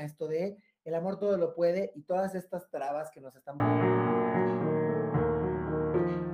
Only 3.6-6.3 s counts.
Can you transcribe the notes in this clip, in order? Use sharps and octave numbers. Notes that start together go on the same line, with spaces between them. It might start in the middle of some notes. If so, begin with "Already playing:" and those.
Already playing: A#1 A#2 A3
F#3
A#2
F#3
D#3
A3
D#2
F#3
D#3
F3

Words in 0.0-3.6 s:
a esto de el amor todo lo puede y todas estas trabas que nos están